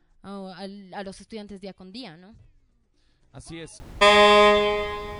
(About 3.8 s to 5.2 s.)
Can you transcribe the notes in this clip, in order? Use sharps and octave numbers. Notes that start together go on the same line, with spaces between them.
G#3